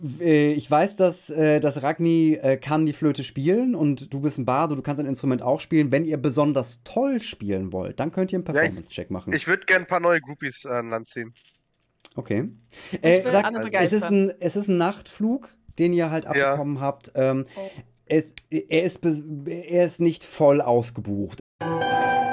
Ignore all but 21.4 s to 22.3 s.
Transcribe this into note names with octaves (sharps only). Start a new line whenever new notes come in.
E3 G5
G5
B3 E4
G5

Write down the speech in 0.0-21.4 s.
äh, ich weiß, dass, äh, dass Ragni äh, kann die Flöte spielen und du bist ein Bardo, du kannst ein Instrument auch spielen. Wenn ihr besonders toll spielen wollt, dann könnt ihr einen ich- Performance-Check machen. Ich würde gerne ein paar neue Groupies äh, an Land ziehen. Okay. Äh, sag, Anne es, ist ein, es ist ein Nachtflug, den ihr halt abbekommen habt. Ähm, Oh. es, er, ist, er ist nicht voll ausgebucht.